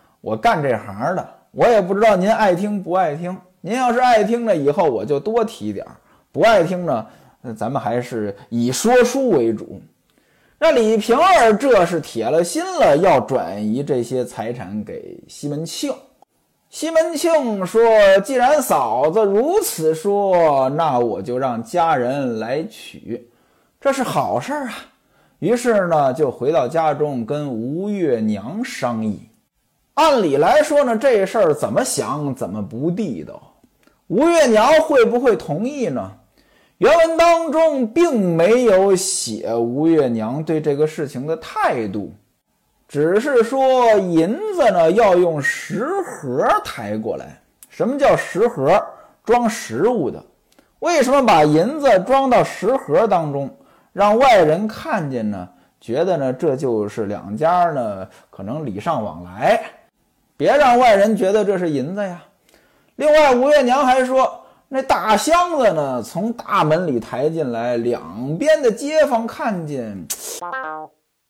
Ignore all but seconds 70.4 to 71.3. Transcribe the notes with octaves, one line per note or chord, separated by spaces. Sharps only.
F3
C4
D#3